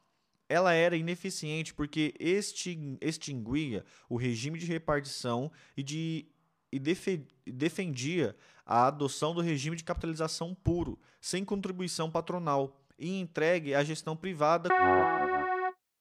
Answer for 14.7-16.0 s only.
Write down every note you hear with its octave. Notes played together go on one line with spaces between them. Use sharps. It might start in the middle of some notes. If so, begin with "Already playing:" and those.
Already playing: F#4
F#2
E3
D2
D2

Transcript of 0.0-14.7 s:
Ela era ineficiente porque extinguia o regime de repartição e, de, e defendia a adoção do regime de capitalização puro, sem contribuição patronal, e entregue à gestão privada